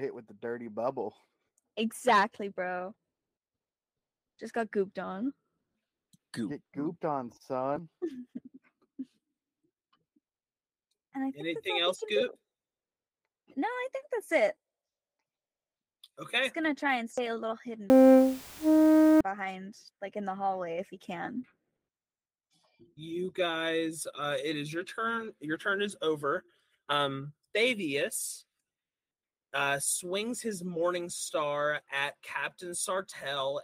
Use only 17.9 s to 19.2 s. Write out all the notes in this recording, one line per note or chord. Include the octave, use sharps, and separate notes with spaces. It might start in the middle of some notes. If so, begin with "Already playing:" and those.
Already playing: C4
D#4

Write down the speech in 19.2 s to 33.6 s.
behind, like in the hallway, if he can. you guys uh it is your turn your turn is over um Thavius uh swings his morning star at captain sartell